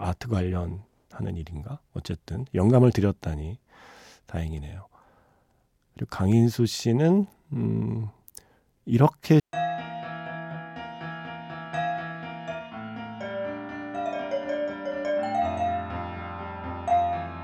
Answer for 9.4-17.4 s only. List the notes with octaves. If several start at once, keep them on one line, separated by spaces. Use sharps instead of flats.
E3 F5
A#3
E3
E3
E3
A#3
E3
A#3
E3
E3 F5
E3
A#3
A#3 E5
A2
A#3
G3 D5
D4
D4
G3 F5
E5
D5
A#3
C#5
D4
D5
G3 D5
C#5
D4
D5
A2
G5
F5
F2 E5
F5
G3
F2
G3
G3
F2
F2 F5
E3